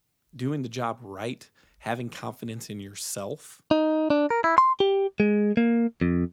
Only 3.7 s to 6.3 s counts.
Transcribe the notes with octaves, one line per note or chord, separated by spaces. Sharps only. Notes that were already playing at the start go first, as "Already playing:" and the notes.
D#4
D4
A#4
E4
C6
G4
G#3
A#3
F2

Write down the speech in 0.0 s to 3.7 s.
doing the job right having confidence in yourself